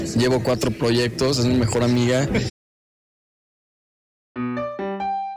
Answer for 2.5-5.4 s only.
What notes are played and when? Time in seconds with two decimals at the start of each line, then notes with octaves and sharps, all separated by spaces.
4.36 B2
4.57 D5
4.79 G3
5.00 G5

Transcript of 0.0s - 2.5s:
llevo cuatro proyectos, es mi mejor amiga